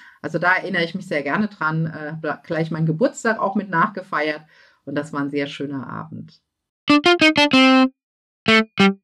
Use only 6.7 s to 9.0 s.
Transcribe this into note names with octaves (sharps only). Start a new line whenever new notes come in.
D4
F4
D#4
D4
C4
A3
G3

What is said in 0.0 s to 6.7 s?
Also da erinnere ich mich sehr gerne dran. Äh, gleich meinen Geburtstag auch mit nachgefeiert. Und das war ein sehr schöner Abend